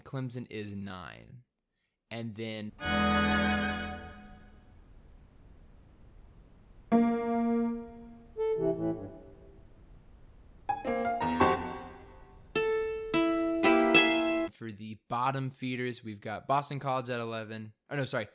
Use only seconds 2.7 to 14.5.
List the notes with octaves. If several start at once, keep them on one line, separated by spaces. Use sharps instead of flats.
E2 D3 G#3 F#5 D#6 G#6
A#3
A4
C3 E3
A2 E3
G2
G#5
A#3 C4
F5
E2 A#5
F2 F#4 G4 C5 A5 C#6
A4
E4
A#3 E4 G4 B4
E5 G#5 C6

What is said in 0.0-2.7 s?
Clemson is nine. And then